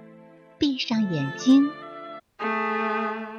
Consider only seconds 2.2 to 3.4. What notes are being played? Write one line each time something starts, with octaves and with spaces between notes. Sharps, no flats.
A3 G#4